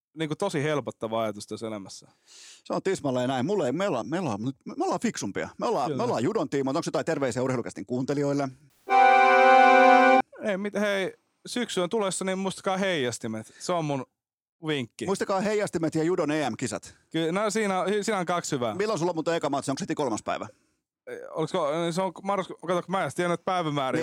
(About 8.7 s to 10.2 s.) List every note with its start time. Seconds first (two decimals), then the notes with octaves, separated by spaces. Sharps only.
8.89 B3 C4 G4 C5 F#5 G5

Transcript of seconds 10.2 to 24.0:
Ei, mit, hei, syksy on tulossa, niin muistakaa heijastimet. Se on mun vinkki. Muistakaa heijastimet ja judon EM-kisat. Kyllä, no, siinä, on- siinä on kaksi hyvää. Milloin sulla on muuten eka matsi? Onko se heti kolmas päivä? Olisiko, se on marrasku, kato, mä en edes tiennyt päivämääriä.